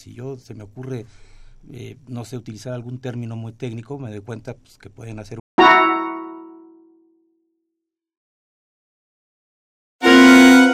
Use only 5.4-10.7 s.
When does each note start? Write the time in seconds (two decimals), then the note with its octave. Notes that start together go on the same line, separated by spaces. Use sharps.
5.58 E4 F#4 A#5
10.03 A#3 C4 E4 F4 A#4 B4 F5 F#5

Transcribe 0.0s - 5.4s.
Si yo se me ocurre eh, no sé, utilizar algún término muy técnico, me doy cuenta pues, que pueden hacer